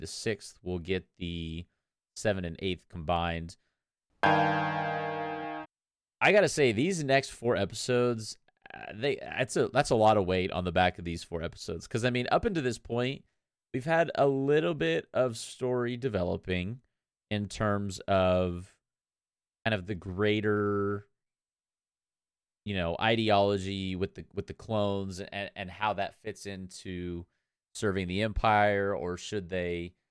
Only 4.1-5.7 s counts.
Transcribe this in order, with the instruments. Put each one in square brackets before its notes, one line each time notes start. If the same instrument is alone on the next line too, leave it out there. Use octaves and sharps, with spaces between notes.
[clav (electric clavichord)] G2 [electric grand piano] D#3 G6 [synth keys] F5 G#5 G#6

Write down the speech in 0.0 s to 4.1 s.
The sixth, we'll get the seventh and eighth combined.